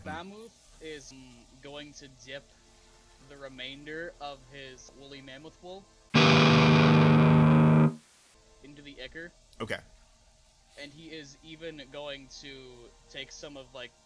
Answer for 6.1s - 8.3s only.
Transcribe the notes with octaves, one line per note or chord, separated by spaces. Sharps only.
D#3 A#3 G4 B4